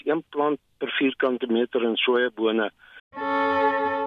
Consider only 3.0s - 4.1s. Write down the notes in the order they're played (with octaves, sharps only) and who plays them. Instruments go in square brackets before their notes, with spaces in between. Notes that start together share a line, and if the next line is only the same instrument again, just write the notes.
[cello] C#4 A4